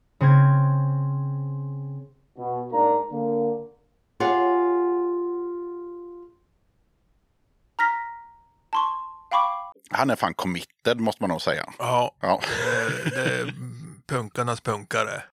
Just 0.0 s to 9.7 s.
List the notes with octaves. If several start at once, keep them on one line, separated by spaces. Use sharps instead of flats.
C#3 C4 G#6
B2
G#2 A#3 D4 A#5
D3 A#3
F4 G4 G#4 C#5 F#5
A#5 F6 A#6 B6
A5 C6 C#6
F5 G5 B5 C#6 D6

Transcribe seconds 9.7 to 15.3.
Han är fan committed måste man nog säga. Ja, Ja. det, det är punkarnas punkare.